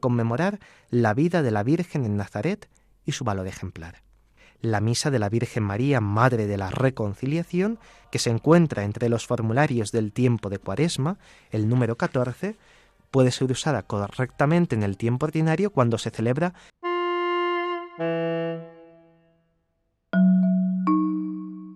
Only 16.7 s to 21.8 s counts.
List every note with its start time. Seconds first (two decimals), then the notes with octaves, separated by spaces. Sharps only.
16.84 F4
17.99 E3
20.13 F#3
20.43 E5
20.87 D#4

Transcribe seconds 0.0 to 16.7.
conmemorar la vida de la Virgen en Nazaret y su valor ejemplar. La misa de la Virgen María, Madre de la Reconciliación, que se encuentra entre los formularios del tiempo de Cuaresma, el número 14, puede ser usada correctamente en el tiempo ordinario cuando se celebra